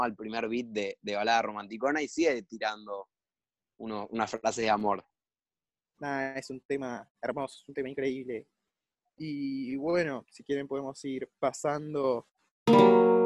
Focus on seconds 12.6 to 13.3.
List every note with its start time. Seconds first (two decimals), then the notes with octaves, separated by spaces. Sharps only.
12.67 A#3
12.73 G3
12.78 F#3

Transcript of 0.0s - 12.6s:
al primer beat de, de balada romanticona y sigue tirando una frase de amor. Nada, es un tema hermoso, es un tema increíble. Y bueno, si quieren podemos ir pasando